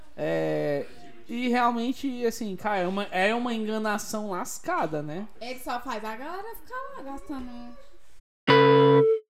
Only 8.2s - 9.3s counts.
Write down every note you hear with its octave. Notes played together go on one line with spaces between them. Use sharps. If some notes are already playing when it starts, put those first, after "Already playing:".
C#3 A4 B4